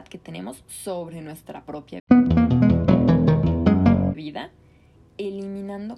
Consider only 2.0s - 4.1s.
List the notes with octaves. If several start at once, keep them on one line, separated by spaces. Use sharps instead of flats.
E1 B3
E2
A#3
B2
G#3
E2
E1 F#3
E1 E3
E1 D#3
E2
F#2 G#3
F#1 A#3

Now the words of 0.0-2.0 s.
que tenemos sobre nuestra propia